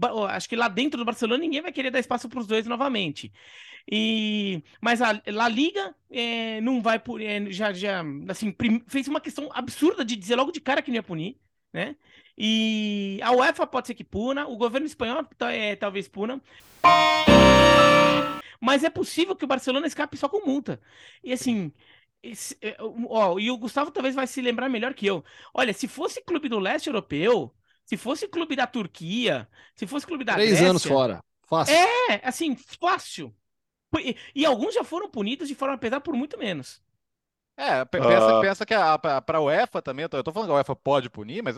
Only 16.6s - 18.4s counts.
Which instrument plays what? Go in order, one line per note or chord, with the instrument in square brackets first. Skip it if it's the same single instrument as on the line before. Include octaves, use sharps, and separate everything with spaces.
[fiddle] D#4 [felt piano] F5 C6 D7
[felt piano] C2 [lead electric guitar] D4 C5 [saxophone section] E4 A#4 D5 [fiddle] A#5
[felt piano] E6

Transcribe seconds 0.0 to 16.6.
acho que lá dentro do Barcelona ninguém vai querer dar espaço para os dois novamente. E mas a La Liga é, não vai por é, já já assim prim, fez uma questão absurda de dizer logo de cara que não ia punir, né? E a UEFA pode ser que puna, o governo espanhol é, talvez puna,